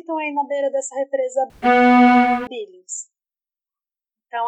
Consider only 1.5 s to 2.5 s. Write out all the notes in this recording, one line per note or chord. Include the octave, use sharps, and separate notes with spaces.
B3 F#5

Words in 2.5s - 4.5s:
Billings? Então